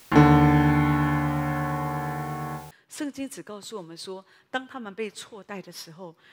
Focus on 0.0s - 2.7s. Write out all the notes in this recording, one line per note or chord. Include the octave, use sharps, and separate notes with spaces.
D#2 D3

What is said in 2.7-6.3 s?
圣经只告诉我们说，当他们被错待的时候，